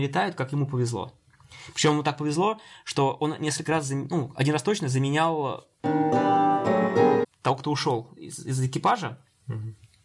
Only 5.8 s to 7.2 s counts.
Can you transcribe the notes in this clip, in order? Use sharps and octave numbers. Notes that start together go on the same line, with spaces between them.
D#3 D4
E3 G3 D4 G4 D5
F#3 G#3 A3
E2 D3 G3 G#4 A#4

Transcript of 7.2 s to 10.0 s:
того, кто ушел из, из экипажа. Угу.